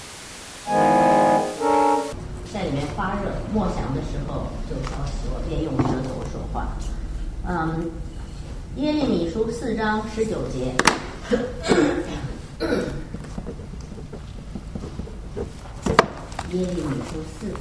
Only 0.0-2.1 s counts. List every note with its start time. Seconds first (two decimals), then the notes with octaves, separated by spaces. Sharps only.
0.68 E2 D#3 F3 G#3 B3 G#5
1.59 C#4 D4 A4 A#4